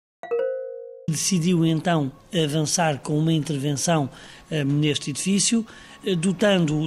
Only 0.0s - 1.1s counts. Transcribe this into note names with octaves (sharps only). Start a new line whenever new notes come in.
F5
A#4
C5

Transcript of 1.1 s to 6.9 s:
decidiu então avançar com uma intervenção eh, neste edifício, dotando-o